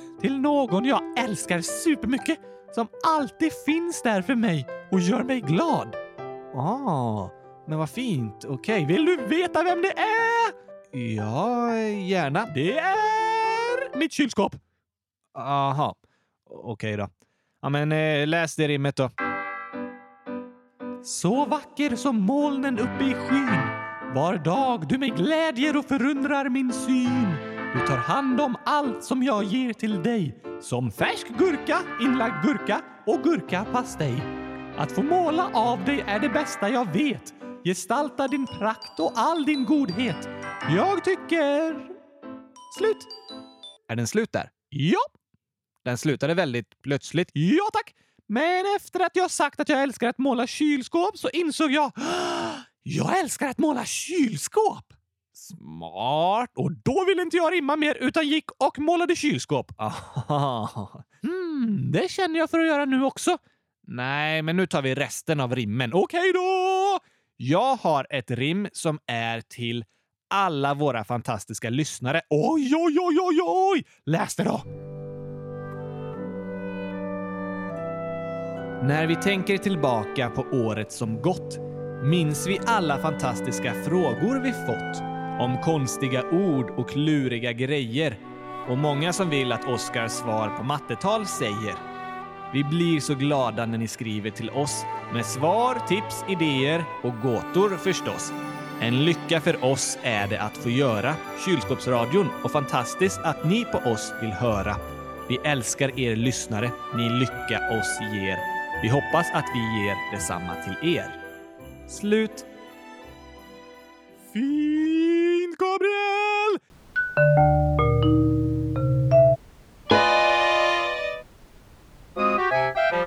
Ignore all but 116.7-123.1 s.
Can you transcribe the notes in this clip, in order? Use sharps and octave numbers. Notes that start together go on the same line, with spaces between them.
F#6
D3
D2
A#2
D#4
C3
E5
F4 B4 D5 D#5 G#5 A6
F3 G#3 C4 F#4 D#6
F#4 G4
C3 E5 G#5
E5 F5 G5
F3 G3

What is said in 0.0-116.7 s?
till någon jag älskar supermycket, som alltid finns där för mig och gör mig glad. Ah, men vad fint. Okej. Vill du veta vem det är? Ja, gärna. Det är mitt kylskåp. Aha. Okej då. Ja, men eh, läs det rimmet då. Så vacker som molnen uppe i skyn. Var dag du med glädjer och förundrar min syn. Du tar hand om allt som jag ger till dig. Som färsk gurka, inlagd gurka och gurkapastej. Att få måla av dig är det bästa jag vet. Gestalta din prakt och all din godhet. Jag tycker... Slut. Är den slut där? Ja. Den slutade väldigt plötsligt. Ja tack! Men efter att jag sagt att jag älskar att måla kylskåp så insåg jag ah, jag älskar att måla kylskåp! Smart! Och då ville inte jag rimma mer utan gick och målade kylskåp. Mm, det känner jag för att göra nu också. Nej, men nu tar vi resten av rimmen. Okej då! Jag har ett rim som är till alla våra fantastiska lyssnare. Oj, oj, oj, oj, oj! Läs det då! När vi tänker tillbaka på året som gått minns vi alla fantastiska frågor vi fått om konstiga ord och kluriga grejer och många som vill att Oskars svar på mattetal säger. Vi blir så glada när ni skriver till oss med svar, tips, idéer och gåtor förstås. En lycka för oss är det att få göra Kylskåpsradion och fantastiskt att ni på oss vill höra. Vi älskar er lyssnare. Ni lycka oss ger. Vi hoppas att vi ger detsamma till er. Slut. Fint, Gabriel!